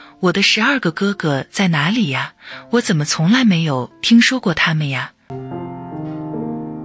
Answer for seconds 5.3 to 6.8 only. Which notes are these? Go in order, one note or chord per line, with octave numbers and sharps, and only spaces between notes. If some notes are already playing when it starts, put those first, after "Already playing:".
Already playing: C3 F5
F3
D#3
A#3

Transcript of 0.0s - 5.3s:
：“我的十二个哥哥在哪里呀？我怎么从来没有听说过他们呀？”